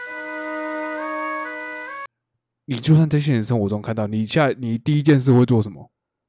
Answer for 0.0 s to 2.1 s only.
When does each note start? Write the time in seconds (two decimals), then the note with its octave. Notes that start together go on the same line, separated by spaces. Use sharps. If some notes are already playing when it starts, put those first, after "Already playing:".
Already playing: B4
0.12 D#4
1.00 C#5
1.45 B4
1.90 C#5